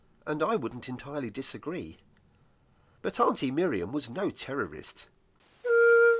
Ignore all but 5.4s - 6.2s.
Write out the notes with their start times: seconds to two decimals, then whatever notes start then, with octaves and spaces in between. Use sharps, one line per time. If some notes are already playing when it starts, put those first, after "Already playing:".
5.64 B4
5.68 A#4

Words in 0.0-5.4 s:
and I wouldn't entirely disagree. But Auntie Miriam was no terrorist.